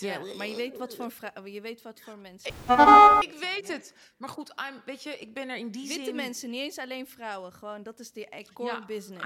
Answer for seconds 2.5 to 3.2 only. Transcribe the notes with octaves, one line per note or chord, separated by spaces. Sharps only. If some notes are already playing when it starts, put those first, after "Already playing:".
B3
D4
G#4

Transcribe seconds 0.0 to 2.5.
eh, Ja, maar je weet wat voor, vrou- je weet wat voor mensen.